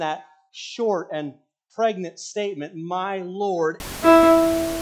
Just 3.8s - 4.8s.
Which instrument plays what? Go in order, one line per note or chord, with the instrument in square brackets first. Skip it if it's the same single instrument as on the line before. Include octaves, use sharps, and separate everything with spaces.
[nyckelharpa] E4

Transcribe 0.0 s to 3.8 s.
that short and pregnant statement, my Lord